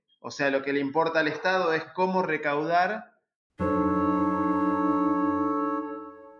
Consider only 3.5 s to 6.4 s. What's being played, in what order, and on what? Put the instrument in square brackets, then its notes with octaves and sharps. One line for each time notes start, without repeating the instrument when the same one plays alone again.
[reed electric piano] F2 F#3 C5 [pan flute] D4 [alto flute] D#4 [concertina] A4 C#5